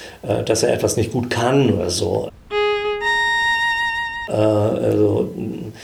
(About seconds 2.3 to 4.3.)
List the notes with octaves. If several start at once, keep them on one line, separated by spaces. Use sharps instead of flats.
G#4
A#5